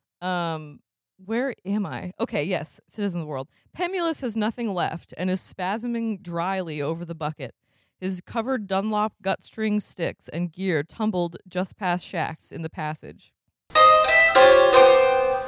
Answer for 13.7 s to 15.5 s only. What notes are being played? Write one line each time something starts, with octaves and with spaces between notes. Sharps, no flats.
C5 D#5
E5 G5
F4 G4 C5 C#5
B3 C5 G5 D6